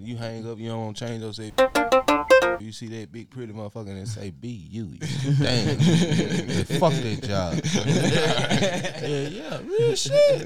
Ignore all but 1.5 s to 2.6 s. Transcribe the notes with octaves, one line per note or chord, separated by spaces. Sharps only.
C4
A#3 D4
C4
D3 D4
C5
F3 A#3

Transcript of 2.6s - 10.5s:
You see that big pretty motherfucker and say "Be you." you Damn, Yeah, fuck that job. yeah, yeah, real shit.